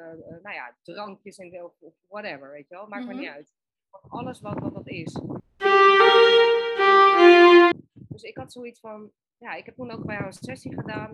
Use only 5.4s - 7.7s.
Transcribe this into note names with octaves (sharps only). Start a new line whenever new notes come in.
G4
A#4
G4
F4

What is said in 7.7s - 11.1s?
Dus ik had zoiets van, ja, ik heb toen ook bij jou een sessie gedaan,